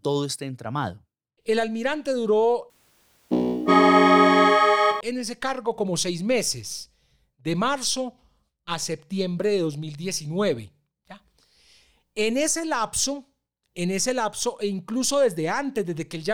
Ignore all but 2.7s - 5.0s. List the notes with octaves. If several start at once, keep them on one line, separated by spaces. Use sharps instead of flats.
B1
F#2 G#4 D#5 C#6